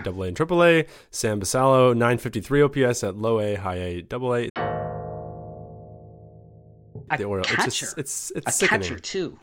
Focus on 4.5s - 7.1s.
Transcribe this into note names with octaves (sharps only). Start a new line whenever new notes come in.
A1 D#2 G#2 A3 A#3 F#5